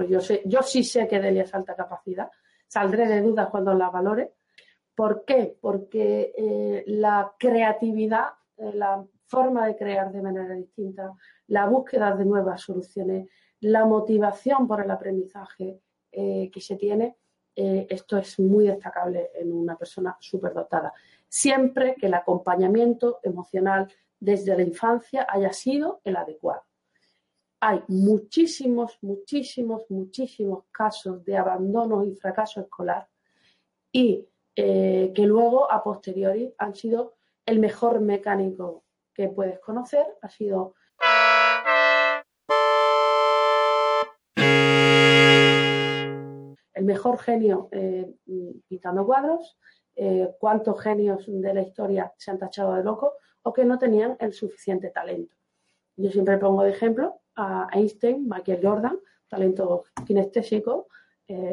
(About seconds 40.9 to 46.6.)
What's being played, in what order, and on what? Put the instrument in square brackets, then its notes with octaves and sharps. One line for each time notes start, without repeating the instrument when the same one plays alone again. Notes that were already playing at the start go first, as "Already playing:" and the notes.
[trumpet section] A#3 B4 C#5 E5
D4 C5 E5
[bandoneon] A4 D5 C6
[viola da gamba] C#3 G#4 A#4